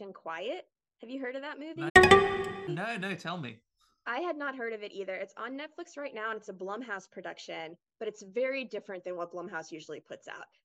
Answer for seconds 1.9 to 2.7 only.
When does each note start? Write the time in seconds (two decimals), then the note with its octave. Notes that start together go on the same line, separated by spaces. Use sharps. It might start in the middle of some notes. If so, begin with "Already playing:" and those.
1.96 F#4
2.04 G#5
2.11 G4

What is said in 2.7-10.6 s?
no, no. Tell me. I had not heard of it either. It's on Netflix right now and it's a Blumhouse production, but it's very different than what Blumhouse usually puts out.